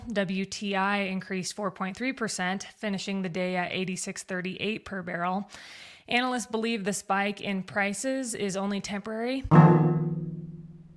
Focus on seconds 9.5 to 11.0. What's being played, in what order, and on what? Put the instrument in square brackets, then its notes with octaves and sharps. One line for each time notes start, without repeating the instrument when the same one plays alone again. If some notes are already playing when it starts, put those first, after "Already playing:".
[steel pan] D#3 F3 B3